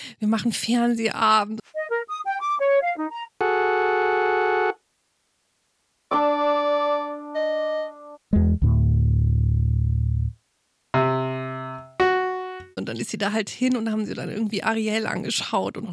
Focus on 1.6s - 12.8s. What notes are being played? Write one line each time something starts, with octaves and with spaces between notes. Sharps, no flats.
D#5
A#4
D#6
G5
D6
C#5
F5
D#4
A#5
F#4 G#4 A4 F#5
D4 D5 D6 E6
D#5
E2 G#3
D2 A2
C3
F#4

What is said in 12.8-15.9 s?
Und dann ist sie da halt hin und haben sie dann irgendwie Ariel angeschaut und